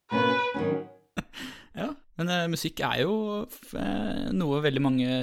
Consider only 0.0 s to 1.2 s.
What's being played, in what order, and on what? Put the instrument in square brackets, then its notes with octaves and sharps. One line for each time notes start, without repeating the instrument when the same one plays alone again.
[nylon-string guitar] B2 A#3 C#4 [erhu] B4
[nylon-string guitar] D#3 F#3 C#4